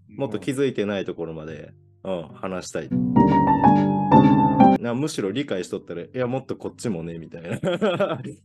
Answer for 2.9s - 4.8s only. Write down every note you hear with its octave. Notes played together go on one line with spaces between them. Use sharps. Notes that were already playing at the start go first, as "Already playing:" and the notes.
Already playing: C#2 B2 F#3 B3
D#2 D3 G3 A#3 C#4 A#5
A#5
A5
G2 D3 G3 G#5
D2 C3 D#3 G#3 C#4 A5
G3 C4 G5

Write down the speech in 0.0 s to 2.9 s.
もっと気づいてないところまで、うん、話したい。